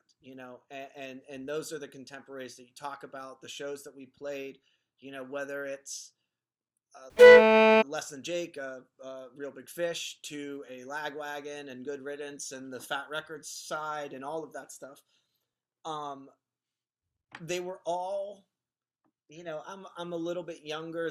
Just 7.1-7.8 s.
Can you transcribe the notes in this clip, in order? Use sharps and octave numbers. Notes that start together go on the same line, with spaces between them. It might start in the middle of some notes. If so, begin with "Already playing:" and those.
A3 B4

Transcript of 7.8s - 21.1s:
Less Than Jake, uh, uh, Real Big Fish, to a Lagwagon and Good Riddance and the Fat Records side and all of that stuff. Um, they were all, you know, I'm I'm a little bit younger